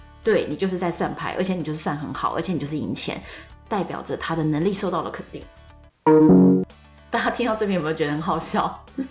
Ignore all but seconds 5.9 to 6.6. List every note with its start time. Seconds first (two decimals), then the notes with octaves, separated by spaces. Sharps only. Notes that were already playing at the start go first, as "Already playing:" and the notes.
6.06 D#3 A#4
6.20 D#3
6.29 C#3 F#3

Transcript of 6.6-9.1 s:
大家听到这边有没有觉得很好笑？